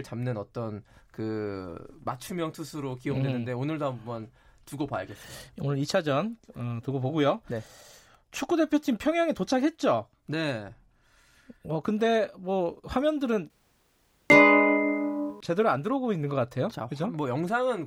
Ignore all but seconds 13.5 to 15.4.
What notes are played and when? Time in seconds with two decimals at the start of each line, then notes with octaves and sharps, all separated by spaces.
14.30 G#3 D4 B4 D5 A#5 C7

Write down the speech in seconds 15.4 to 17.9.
제대로 안 들어오고 있는 것 같아요. 자, 그죠? 뭐 영상은